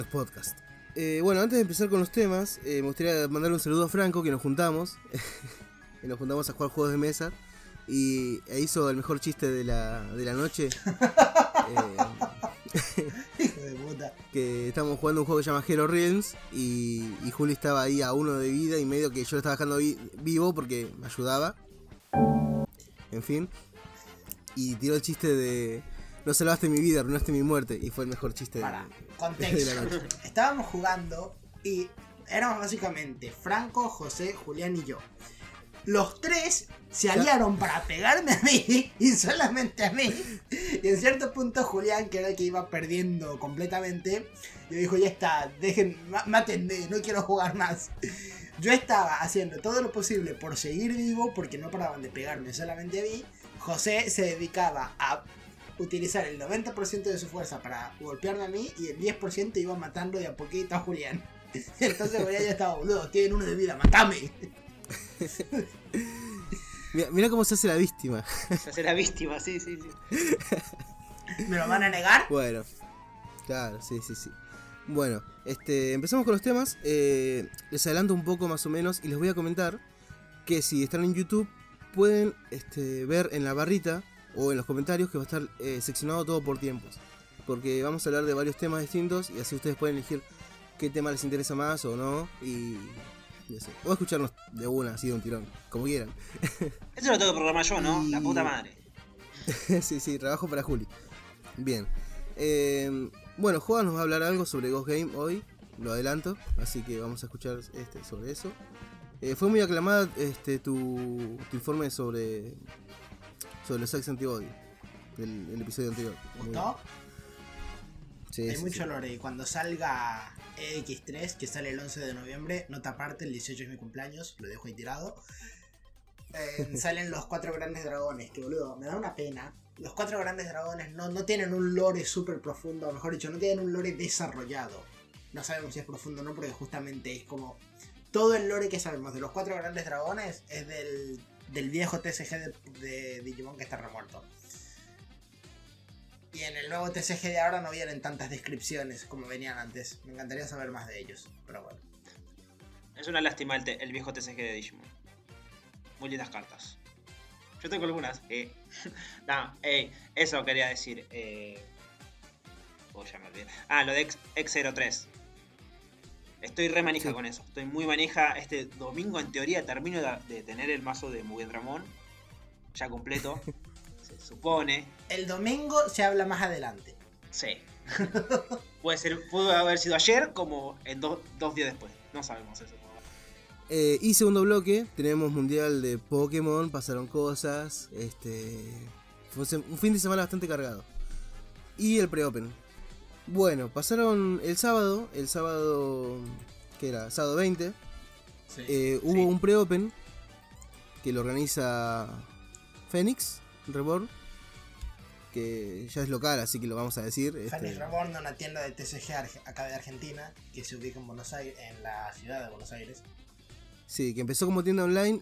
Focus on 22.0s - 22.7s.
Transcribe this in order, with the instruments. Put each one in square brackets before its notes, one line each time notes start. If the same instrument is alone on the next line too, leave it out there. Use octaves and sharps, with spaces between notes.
[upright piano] D#2 D3 A3 G5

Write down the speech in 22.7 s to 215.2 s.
en fin, y tiró el chiste de... No salvaste mi vida, arruinaste mi muerte. Y fue el mejor chiste de- Para, de la contexto. noche. Estábamos jugando y éramos básicamente Franco, José, Julián y yo. Los tres se aliaron para pegarme a mí y solamente a mí. Y en cierto punto Julián, que era el que iba perdiendo completamente, le dijo, ya está, dejen, má- mátenme, no quiero jugar más. Yo estaba haciendo todo lo posible por seguir vivo porque no paraban de pegarme solamente a mí. José se dedicaba a utilizar el 90% de su fuerza para golpearme a mí y el 10% iba matando de a poquito a Julián. Entonces Julián ya estaba, boludo, tienen uno de vida, matame. Mira, mira cómo se hace la víctima. Se hace la víctima, sí, sí, sí. ¿Me lo van a negar? Bueno, claro, sí, sí, sí. Bueno, este, empezamos con los temas. eh, les adelanto un poco más o menos y les voy a comentar que si están en YouTube pueden este, ver en la barrita o en los comentarios que va a estar eh, seccionado todo por tiempos. Porque vamos a hablar de varios temas distintos y así ustedes pueden elegir qué tema les interesa más o no. Y, y eso. O escucharnos de una, así de un tirón, como quieran. Eso lo tengo que programar yo, ¿no? Y- La puta madre. sí, sí, trabajo para Juli. Bien. Eh, bueno, Juan nos va a hablar algo sobre Ghost Game hoy, lo adelanto, así que vamos a escuchar este, sobre eso. Eh, fue muy aclamada este, tu, tu informe sobre, sobre los Sex Antibody, del, del episodio anterior. ¿Gustó? Sí, Hay sí, mucho sí. lore. Y cuando salga EX3, que sale el 11 de noviembre, nota aparte, el 18 es mi cumpleaños, lo dejo ahí tirado. Eh, salen los cuatro grandes dragones, que boludo, me da una pena. Los cuatro grandes dragones no, no tienen un lore súper profundo, o mejor dicho, no tienen un lore desarrollado. No sabemos si es profundo o no, porque justamente es como. Todo el lore que sabemos de los cuatro grandes dragones es del, del viejo TCG de, de Digimon que está remuerto. Y en el nuevo TCG de ahora no vienen tantas descripciones como venían antes. Me encantaría saber más de ellos, pero bueno. Es una lástima el, el viejo TCG de Digimon. Muy lindas cartas. Yo tengo algunas. Eh. no, ey, eso quería decir. Eh... Oh, ya me olvidé. Ah, lo de X- X03. Estoy re manija Sí. con eso. Estoy muy manija. Este domingo, en teoría, termino de, de tener el mazo de Mugen Ramón. Ya completo. se supone. El domingo se habla más adelante. Sí. Puede ser, pudo haber sido ayer como en do- dos días después. No sabemos eso. Eh, y segundo bloque, tenemos mundial de Pokémon, pasaron cosas, este fue un fin de semana bastante cargado. Y el pre-open. Bueno, pasaron el sábado, el sábado, que era? Sábado 20, Sí. eh, hubo Sí. un pre-open que lo organiza Phoenix Reborn, que ya es local, así que lo vamos a decir. este, Phoenix Reborn, una tienda de TCG acá de Argentina, que se ubica en Buenos Aires, en la ciudad de Buenos Aires. sí, que empezó como tienda online